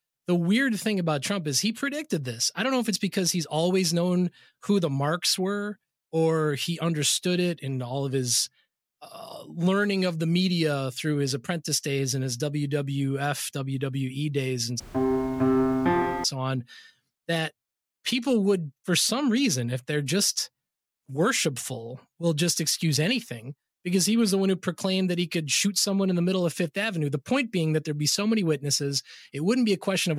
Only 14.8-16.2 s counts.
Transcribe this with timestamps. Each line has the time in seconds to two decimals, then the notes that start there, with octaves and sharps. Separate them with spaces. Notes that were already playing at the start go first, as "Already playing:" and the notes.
14.95 C3
15.40 C3
15.86 F3